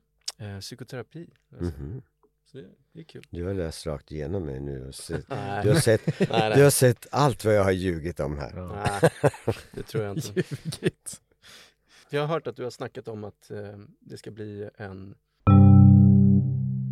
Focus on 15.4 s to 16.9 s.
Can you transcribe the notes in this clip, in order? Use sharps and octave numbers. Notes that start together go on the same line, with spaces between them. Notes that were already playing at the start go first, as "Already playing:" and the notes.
G2 C3 G3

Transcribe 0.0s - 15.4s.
du? eh, psykoterapi, alltså. Mhm. Så det, det är kul. Du har läst rakt igenom mig nu och sett, Nej. du, har sett, Nej, nej. du har sett allt vad jag har ljugit om här. Nej, det tror jag inte. Ljugit. Jag har hört att du har snackat om att eh, det ska bli en,